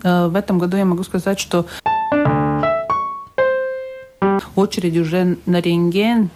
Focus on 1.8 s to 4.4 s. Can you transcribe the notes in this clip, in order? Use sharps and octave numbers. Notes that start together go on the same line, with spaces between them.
A5
D4
D2
E5
C#6
C5
G3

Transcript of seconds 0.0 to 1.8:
Э, в этом году я могу сказать, что